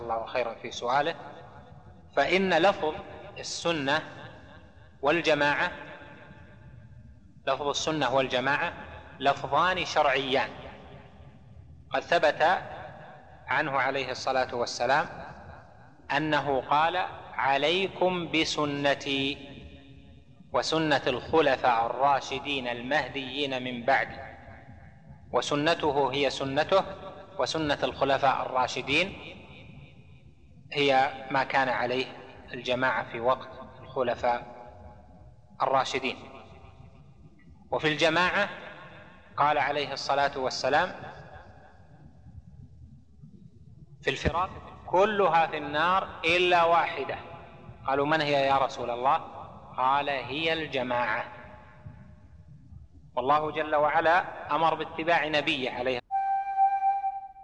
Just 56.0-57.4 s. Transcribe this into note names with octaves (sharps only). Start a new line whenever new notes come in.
G5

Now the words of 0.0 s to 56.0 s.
الله خيرا في سؤاله فإن لفظ السنة والجماعة لفظ السنة والجماعة لفظان شرعيان. قد ثبت عنه عليه الصلاة والسلام أنه قال عليكم بسنتي وسنة الخلفاء الراشدين المهديين من بعدي وسنته هي سنته وسنة الخلفاء الراشدين هي ما كان عليه الجماعة في وقت الخلفاء الراشدين. وفي الجماعة قال عليه الصلاة والسلام في الفراق كلها في النار إلا واحدة. قالوا من هي يا رسول الله؟ قال هي الجماعة. والله جل وعلا أمر باتباع نبيه عليه